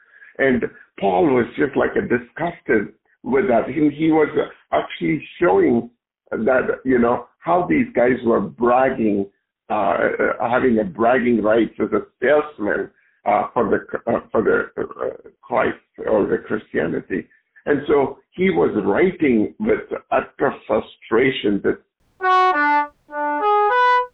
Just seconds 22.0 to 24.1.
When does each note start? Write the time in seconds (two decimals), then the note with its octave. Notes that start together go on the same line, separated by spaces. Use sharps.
22.22 F#4
22.51 D4
23.11 D4
23.40 G#4
23.70 B4